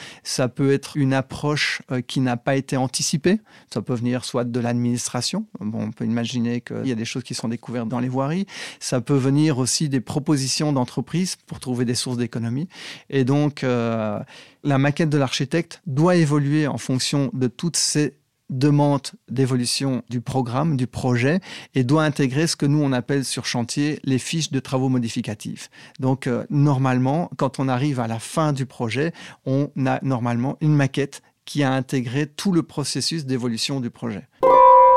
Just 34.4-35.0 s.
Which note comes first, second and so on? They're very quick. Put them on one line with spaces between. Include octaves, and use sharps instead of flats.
C5 B4 D6 D5